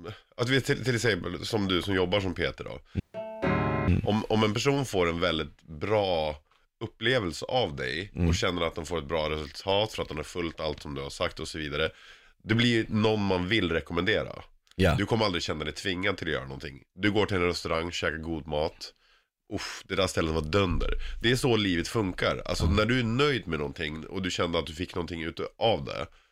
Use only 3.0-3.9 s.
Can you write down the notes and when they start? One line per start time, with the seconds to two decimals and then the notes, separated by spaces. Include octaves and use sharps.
3.14 A3
3.42 D2 G#2 C3 F#3 G#4